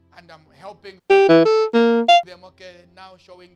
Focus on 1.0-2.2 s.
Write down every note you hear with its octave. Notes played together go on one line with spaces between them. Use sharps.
G4
E3
A4
A#3
F5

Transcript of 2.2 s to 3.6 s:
them. Okay, now showing